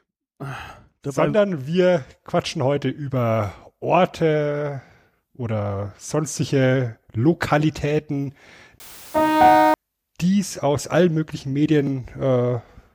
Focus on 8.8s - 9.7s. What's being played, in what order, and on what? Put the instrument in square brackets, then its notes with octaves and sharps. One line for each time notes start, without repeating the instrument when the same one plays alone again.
[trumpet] D#4 [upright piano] D#5
[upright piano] F#5